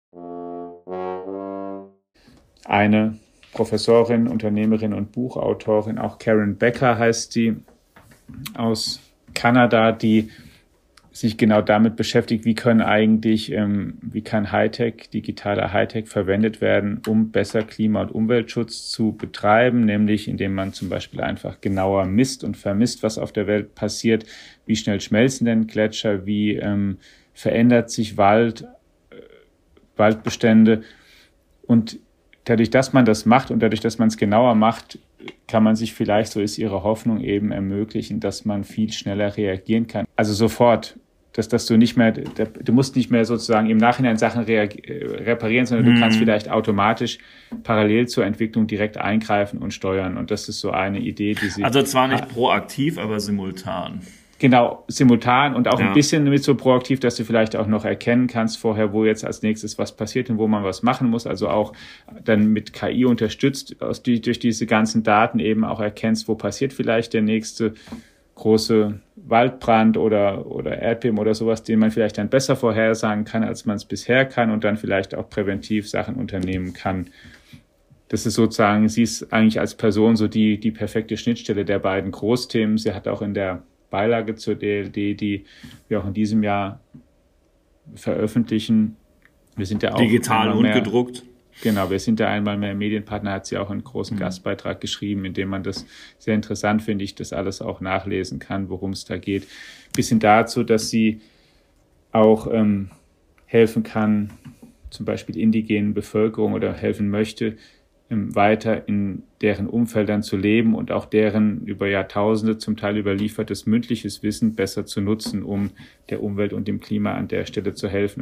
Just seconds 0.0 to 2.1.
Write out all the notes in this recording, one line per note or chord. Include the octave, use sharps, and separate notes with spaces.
F2
F#2
G2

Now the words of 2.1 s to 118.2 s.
eine Professorin, Unternehmerin und Buchautorin, auch Karen Becker heißt die, aus Kanada, die sich genau damit beschäftigt, wie können eigentlich, ähm, wie kann Hightech, digitaler Hightech verwendet werden, um besser Klima- und Umweltschutz zu betreiben, nämlich indem man zum Beispiel einfach genauer misst und vermisst, was auf der Welt passiert, wie schnell schmelzen denn Gletscher, wie ähm, verändert sich Wald, äh, Waldbestände? Und dadurch, dass man das macht und dadurch, dass man es genauer macht, kann man sich vielleicht, so ist ihre Hoffnung eben ermöglichen, dass man viel schneller reagieren kann. Also sofort dass, dass du nicht mehr, du musst nicht mehr sozusagen im Nachhinein Sachen reparieren, sondern mhm. du kannst vielleicht automatisch parallel zur Entwicklung direkt eingreifen und steuern. Und das ist so eine Idee, die sie. Also zwar nicht proaktiv, aber simultan. Genau, simultan und auch ja. ein bisschen mit so proaktiv, dass du vielleicht auch noch erkennen kannst vorher, wo jetzt als nächstes was passiert und wo man was machen muss. Also auch dann mit KI unterstützt, aus die, durch diese ganzen Daten eben auch erkennst, wo passiert vielleicht der nächste große Waldbrand oder, oder Erdbeben oder sowas, den man vielleicht dann besser vorhersagen kann, als man es bisher kann und dann vielleicht auch präventiv Sachen unternehmen kann. Das ist sozusagen, sie ist eigentlich als Person so die, die perfekte Schnittstelle der beiden Großthemen. Sie hat auch in der Beilage zur DLD, die wir auch in diesem Jahr veröffentlichen. Wir sind ja auch digital und gedruckt. Genau, wir sind da einmal mehr Medienpartner, hat sie auch einen großen mhm. Gastbeitrag geschrieben, in dem man das sehr interessant finde ich, das alles auch nachlesen kann, worum es da geht. Bis hin dazu, dass sie auch ähm, helfen kann, zum Beispiel indigenen Bevölkerung oder helfen möchte, ähm, weiter in deren Umfeldern zu leben und auch deren über Jahrtausende zum Teil überliefertes mündliches Wissen besser zu nutzen, um der Umwelt und dem Klima an der Stelle zu helfen.